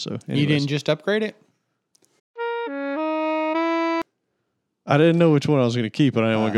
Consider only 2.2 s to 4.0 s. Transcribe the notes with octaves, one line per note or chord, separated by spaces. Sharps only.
A#4
C#4
D#4
E4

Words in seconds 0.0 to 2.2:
So, You didn't just upgrade it.